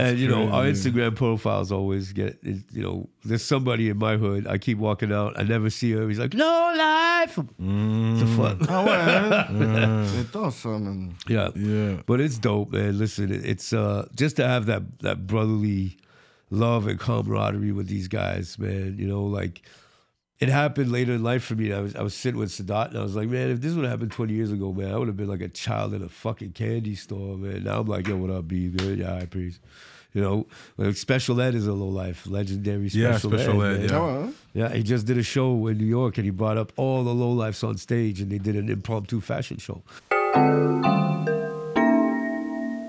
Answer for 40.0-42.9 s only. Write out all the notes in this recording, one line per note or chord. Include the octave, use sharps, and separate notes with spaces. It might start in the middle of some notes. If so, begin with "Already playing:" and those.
F#4 G#4 D5 G5 D#6 C#7
D3 C4 F4 A4 F#5 E6
D#3 G3 F5 G5 C6 D#6
A#4
A#3 C#4 D#4 E5 A#6